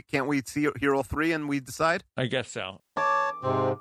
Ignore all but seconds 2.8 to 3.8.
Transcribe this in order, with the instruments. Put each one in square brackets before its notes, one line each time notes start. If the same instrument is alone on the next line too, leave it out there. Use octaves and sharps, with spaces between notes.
[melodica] C#5 A5 [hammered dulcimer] D6
[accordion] G#2 C3 [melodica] C4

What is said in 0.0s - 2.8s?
Can't we see hear all three and we decide? I guess so.